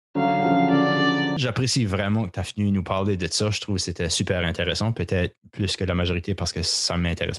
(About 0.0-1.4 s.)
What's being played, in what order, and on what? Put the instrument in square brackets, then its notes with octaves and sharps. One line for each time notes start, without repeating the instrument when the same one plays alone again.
[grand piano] D3 F#3 [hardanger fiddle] F5
[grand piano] F#3
C#3 F3
[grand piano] D3 [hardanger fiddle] D5
[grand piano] C#3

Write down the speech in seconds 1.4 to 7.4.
J'apprécie vraiment que tu as fini nous parler de ça. Je trouve que c'était super intéressant, peut-être plus que la majorité parce que ça m'intéresse